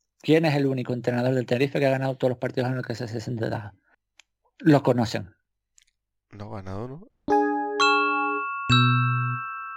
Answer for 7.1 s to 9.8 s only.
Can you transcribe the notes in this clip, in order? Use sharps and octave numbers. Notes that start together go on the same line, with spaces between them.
D4 G#4 G#5
C#6 F6 E7
B2 E6 G6 E7